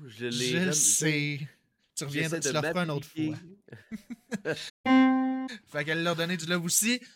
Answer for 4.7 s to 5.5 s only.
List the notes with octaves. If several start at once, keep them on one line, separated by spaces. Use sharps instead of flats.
C4